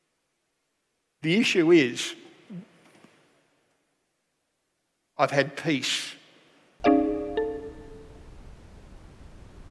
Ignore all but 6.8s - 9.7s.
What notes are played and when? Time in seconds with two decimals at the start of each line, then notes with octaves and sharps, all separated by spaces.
6.84 C#4 D#4 G#4 D5 F5
7.37 A4